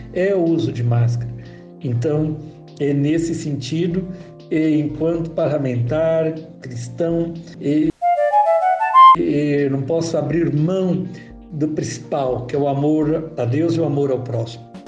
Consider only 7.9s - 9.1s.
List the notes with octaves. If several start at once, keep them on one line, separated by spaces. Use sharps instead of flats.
F5
D5
G#5
E5
F#5
A5
C6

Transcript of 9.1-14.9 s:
não posso abrir mão do principal, que é o amor a Deus e o amor ao próximo.